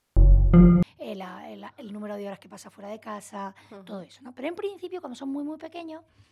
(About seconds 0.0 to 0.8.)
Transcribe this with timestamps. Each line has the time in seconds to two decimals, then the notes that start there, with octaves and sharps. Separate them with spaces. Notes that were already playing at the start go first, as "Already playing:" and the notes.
0.17 F#1
0.54 F3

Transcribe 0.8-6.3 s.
eh, el, número de horas que pasa fuera de casa, todo eso, ¿no? Pero en principio, cuando son muy, muy pequeños,